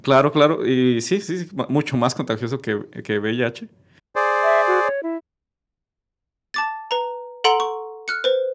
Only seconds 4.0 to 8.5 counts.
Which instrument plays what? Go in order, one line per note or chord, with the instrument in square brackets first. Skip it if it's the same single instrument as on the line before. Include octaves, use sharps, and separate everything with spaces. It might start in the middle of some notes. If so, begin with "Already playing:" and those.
[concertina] G#4 C5 D5
[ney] E5
F#4
C#5
E4
[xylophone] A5 D6 A6
B4 A#5
A4 F#5 A#5 C6 D7 F#7
C#6
F6 F#6 C#7
B4 C5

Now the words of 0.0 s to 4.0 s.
Claro, claro. Y sí, sí, mucho más contagioso que, que VIH.